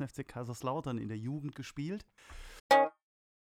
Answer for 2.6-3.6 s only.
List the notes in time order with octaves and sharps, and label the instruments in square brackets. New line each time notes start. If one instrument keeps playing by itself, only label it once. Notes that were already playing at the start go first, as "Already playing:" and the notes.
[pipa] D#3 C#4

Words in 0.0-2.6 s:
FC Kaiserslautern in der Jugend gespielt.